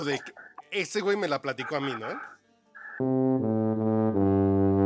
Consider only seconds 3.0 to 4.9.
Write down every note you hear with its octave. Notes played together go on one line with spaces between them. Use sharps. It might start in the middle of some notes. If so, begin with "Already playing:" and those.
Already playing: C3
A2
A2
G2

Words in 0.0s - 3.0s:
de que ese güey me la platicó a mí, ¿no?